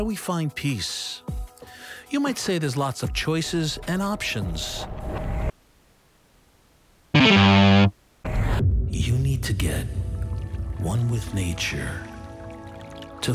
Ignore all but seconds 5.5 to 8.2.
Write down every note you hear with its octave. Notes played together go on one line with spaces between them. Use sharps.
D3
C3
A3
G3
G2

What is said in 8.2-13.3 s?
You need to get one with nature to